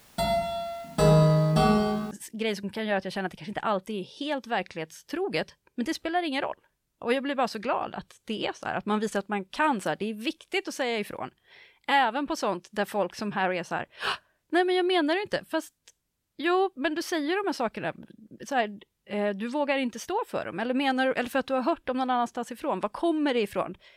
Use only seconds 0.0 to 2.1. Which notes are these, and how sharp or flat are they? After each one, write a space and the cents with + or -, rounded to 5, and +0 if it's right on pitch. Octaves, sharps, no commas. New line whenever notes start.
F5 -45 A#5 -20
D#3 +0 G#4 +10 B5 +0
G#3 +25 G4 -45